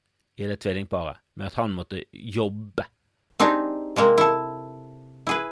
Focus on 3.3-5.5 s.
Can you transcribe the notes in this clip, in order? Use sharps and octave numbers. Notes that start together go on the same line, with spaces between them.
C4 D4 D#4 G4 G#4
C3 G#3 A#3 C4
E4 A4
E4 G#4 B4